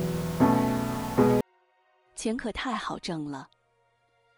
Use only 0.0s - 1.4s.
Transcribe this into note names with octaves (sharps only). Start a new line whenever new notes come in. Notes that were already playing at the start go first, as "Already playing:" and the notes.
Already playing: E2 B2 F#3 B3
B2 A3 C#4
B2 G#3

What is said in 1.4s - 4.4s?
钱可太好挣了。